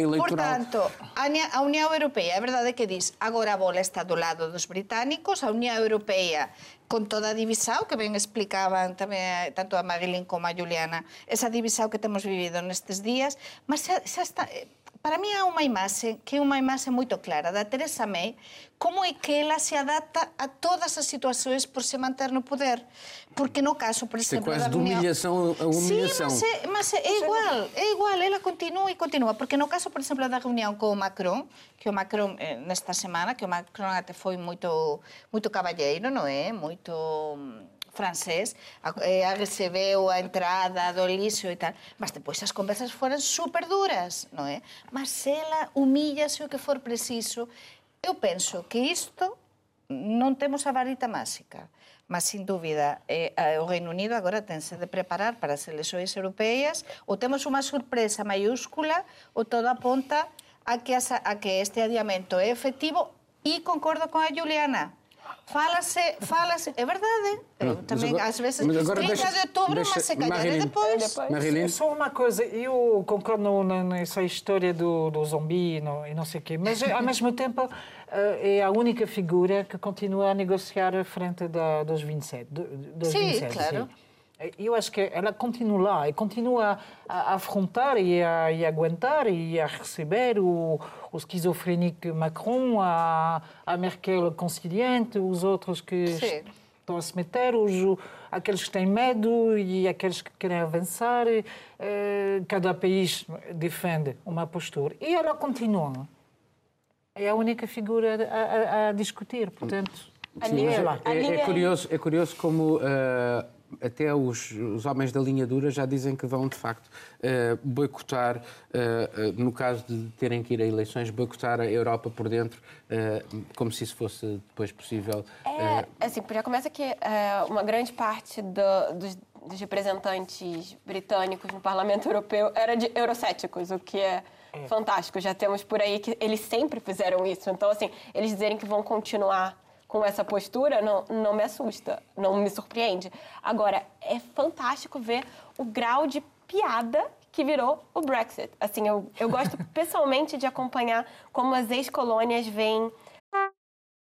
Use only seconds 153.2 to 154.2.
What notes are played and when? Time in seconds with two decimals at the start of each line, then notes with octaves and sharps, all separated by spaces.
153.34 G4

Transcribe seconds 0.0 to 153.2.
Eleitoral. Portanto, a Uni- a Unión Europea, é verdade que diz, agora a bola está do lado dos británicos, a Unión Europea con toda a divisao que ben explicaban tamén eh, tanto a Marilyn como a Juliana, esa divisao que temos vivido nestes días, mas xa, xa está, eh, para mí há unha imaxe que é unha imaxe moito clara. Da Teresa May como é que ela se adapta a todas as situações por se manter no poder? Porque no caso, por Isto é exemplo quase de reunião- humilhação a humilhação. Sim, mas é, mas é igual, é igual, ela continua e continua, porque no caso, por exemplo, da reunión co Macron, que o Macron nesta semana, que o Macron até foi moito moito caballeiro, non é? Moito francés, a, eh, a recebeu a entrada do lixo e tal, mas depois as conversas foran super duras, non é? Mas ela humíllase o que for preciso. Eu penso que isto non temos a varita máxica, mas sin dúbida eh, a- o Reino Unido agora tense de preparar para as eleições europeas ou temos unha sorpresa maiúscula ou todo aponta a que, asa, a que este adiamento é efectivo e concordo con a Juliana. Fálase, fálase, é verdade. Eu Mas tamén, agora- ás veces, mas agora 30 deixa- de outubro, deixa- mas se calhar é Marilyn. depois. Depois. Marilyn? Só uma coisa, eu concordo nessa história do, do zumbi e não, e não sei o quê, mas ao mesmo tempo eh, é a única figura que continua a negociar à frente da, dos 27. do- Dos Sim, 27 claro. sim. Eu acho que ela continua lá e continua a, afrontar e a, e a aguentar e a receber o, o esquizofrénico Macron, a, a Merkel conciliante, os outros que Sim. estão a se meter, os, aqueles que têm medo e aqueles que querem avançar. eh, cada país defende uma postura. E ela continua. É a única figura a, a- a discutir, portanto, sim, É, é curioso, é curioso como ah, até os, os homens da linha dura já dizem que vão, de facto, ah, boicotar, ah, ah, no caso de terem que ir a eleições, boicotar a Europa por dentro, como se isso fosse depois possível. É, assim, já começa que é, uma grande parte do- dos, dos representantes britânicos no Parlamento Europeu era de eurocéticos, o que é, fantástico. Já temos por aí que eles sempre fizeram isso. Então, assim, eles dizerem que vão continuar com essa postura não, não me assusta, não me surpreende. Agora, é fantástico ver o grau de piada que virou o Brexit. Assim, eu, eu gosto pessoalmente de acompanhar como as ex-colônias veem